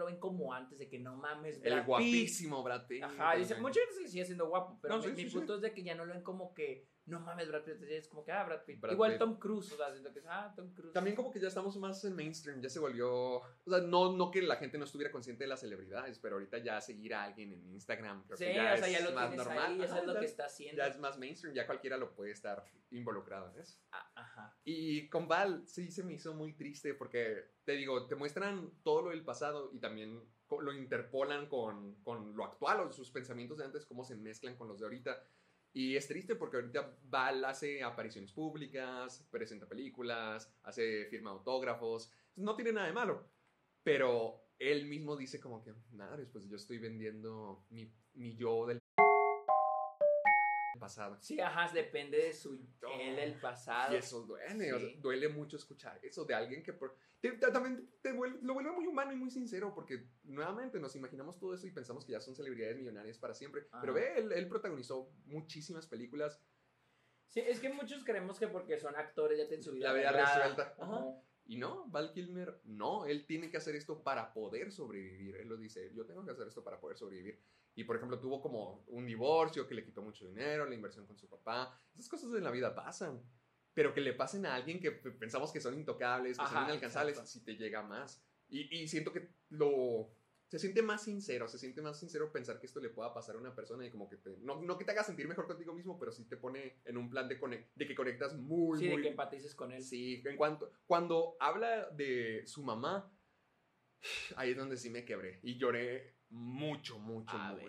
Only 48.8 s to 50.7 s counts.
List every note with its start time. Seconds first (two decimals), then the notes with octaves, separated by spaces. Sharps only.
48.98 G#4 F5 F#5 A5 C#6 C7
49.48 D#5 F#5 G5 C6
50.01 D5
50.25 G#5 A#6 C#7